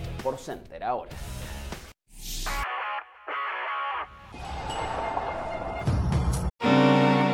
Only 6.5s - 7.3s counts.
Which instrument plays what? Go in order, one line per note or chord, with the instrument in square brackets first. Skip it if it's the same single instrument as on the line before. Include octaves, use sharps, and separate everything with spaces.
[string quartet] C#3 G3 C4 D4 F#4 A#4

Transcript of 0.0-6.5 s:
Sport Center ahora.